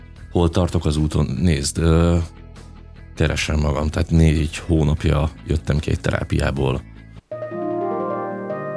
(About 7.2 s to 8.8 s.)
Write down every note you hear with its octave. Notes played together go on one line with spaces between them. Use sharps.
A#2 D#5
D#5
F3 G#3 F4
D#4
A#2 F4
G4
G3 A#3 A#4
C5
A#2 D5
G3 A#3
D3 D#5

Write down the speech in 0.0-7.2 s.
Hol tartok az úton? Nézd, ö, keresem magam, tehát négy hónapja jöttem egy terápiából.